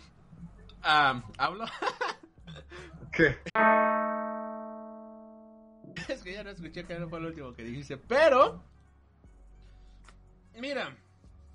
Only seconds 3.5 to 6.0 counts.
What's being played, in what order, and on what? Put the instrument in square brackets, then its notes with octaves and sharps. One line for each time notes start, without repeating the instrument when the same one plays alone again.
[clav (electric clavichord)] A3 D#4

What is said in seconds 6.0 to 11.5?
es que ya no escuché que no fue lo último que dijiste, pero... Mira.